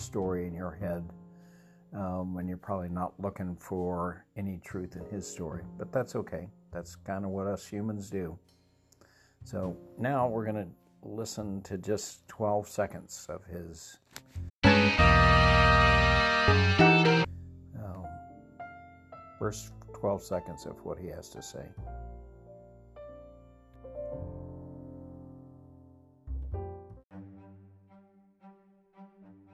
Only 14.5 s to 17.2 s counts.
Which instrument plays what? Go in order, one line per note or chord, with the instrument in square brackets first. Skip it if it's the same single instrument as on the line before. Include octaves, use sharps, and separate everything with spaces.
[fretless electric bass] G2 G#3 [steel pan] C#4 G#5 A5 [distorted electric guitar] D#4 E4 [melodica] B4
[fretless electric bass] B1 E2 [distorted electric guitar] G3 [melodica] A#3 D#5 D#6
[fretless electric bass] F#2 [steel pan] G#4
[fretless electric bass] E3 [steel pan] D#4 G4 F#5 [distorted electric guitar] A4
[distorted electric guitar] B1 C4 [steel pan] A#4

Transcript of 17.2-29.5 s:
um, first 12 seconds of what he has to say.